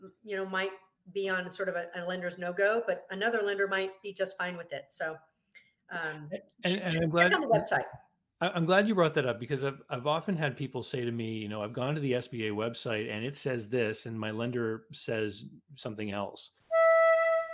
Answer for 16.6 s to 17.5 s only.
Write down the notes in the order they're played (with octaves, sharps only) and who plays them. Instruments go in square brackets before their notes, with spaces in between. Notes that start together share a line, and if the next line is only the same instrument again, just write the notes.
[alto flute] E5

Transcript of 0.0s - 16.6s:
you know, might be on sort of a, a lender's no go, but another lender might be just fine with it. So, um, and, and I'm glad on the website. I'm glad you brought that up because I've I've often had people say to me, you know, I've gone to the SBA website and it says this, and my lender says something else.